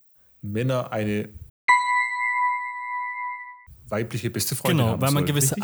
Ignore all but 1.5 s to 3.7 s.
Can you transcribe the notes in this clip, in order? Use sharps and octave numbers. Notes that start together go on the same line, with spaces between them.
B5 B6 C7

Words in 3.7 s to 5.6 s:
weibliche beste Freundin Genau, haben weil man sollen, gewisse richtig?